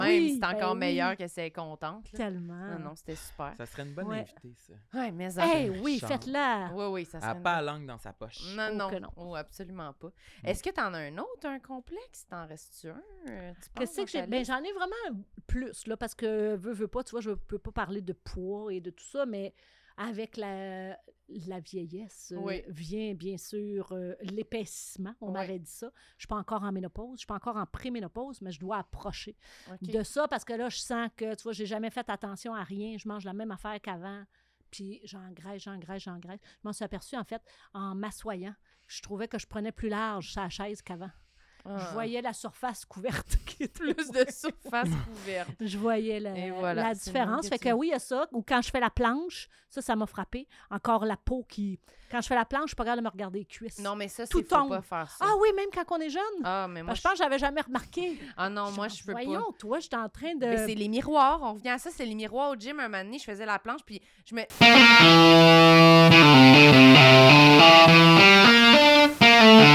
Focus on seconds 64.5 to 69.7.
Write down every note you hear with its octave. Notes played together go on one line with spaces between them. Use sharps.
A#3
C4
A#3
E3
E3
D3
C3
D3
C3
D3
C3
D3
E3
E3
G3
A#3
D4
A#3
A3
D3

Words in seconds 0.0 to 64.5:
Oui, c'est encore ben oui. meilleur que est contente. là. Tellement. Non, non, c'était super. Ça serait une bonne Ouais. invitée, ça. Ouais, mais ça. Eh oui, faites-la. Oui, oui, ça Elle serait. n'a une- pas la langue dans sa poche. Non, Oh non. que non. Oh, absolument pas. Est-ce que t'en as un autre, un complexe? T'en restes-tu un? Tu penses Qu'est-ce que j'ai? Ben, j'en ai vraiment plus, là, parce que, veux, veux pas, tu vois, je peux pas parler de poids et de tout ça, mais avec la, la vieillesse euh, vient, bien sûr, euh, l'épaississement. On Oui. m'avait dit ça. Je suis pas encore en ménopause, je suis pas encore en préménopause, mais je dois approcher de ça parce que là, je sens que, tu vois, j'ai jamais fait attention à rien. Je mange la même affaire qu'avant. Puis j'engraisse, j'engraisse, j'engraisse. Je m'en suis aperçue, en fait, en m'assoyant. Je trouvais que je prenais plus large sa chaise qu'avant. Ah. Je voyais la surface couverte qui plus de surface couverte. je voyais la, voilà, différence. Fait que oui, il y a ça. Ou quand je fais la planche, ça, ça m'a frappé. Encore la peau qui. Quand je fais la planche, je suis pas capable de me regarder les cuisses. Non, mais ça, Tout c'est faut pas faire ça. Ah oui, même quand on est jeune. Ah, mais moi, Parce je pense que j'avais jamais remarqué. Ah non, moi, je peux pas. Voyons, toi, j'étais en train de. Mais c'est les miroirs. On revient à ça, c'est les miroirs au gym. Un moment donné, je faisais la planche, puis je me...